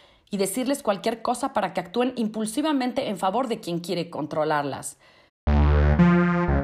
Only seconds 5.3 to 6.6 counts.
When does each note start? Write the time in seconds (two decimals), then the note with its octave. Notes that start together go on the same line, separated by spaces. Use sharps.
5.47 D2
5.99 F3
6.48 C#2